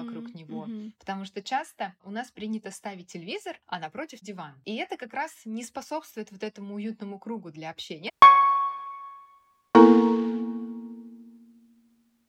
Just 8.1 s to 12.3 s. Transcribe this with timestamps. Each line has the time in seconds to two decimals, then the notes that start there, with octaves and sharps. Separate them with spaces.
8.22 C#6
9.75 A#3 B3 E4 A4 A#4 A#5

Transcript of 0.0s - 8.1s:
вокруг него. Mm-hmm. Потому что часто у нас принято ставить телевизор, а напротив диван. И это как раз не способствует вот этому уютному кругу для общения.